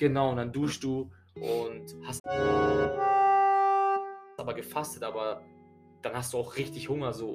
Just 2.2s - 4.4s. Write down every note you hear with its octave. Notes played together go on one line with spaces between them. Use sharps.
D#2 G#2 C#3 C#5 F#5
G4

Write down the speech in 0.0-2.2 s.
Genau, und dann duschst du und hast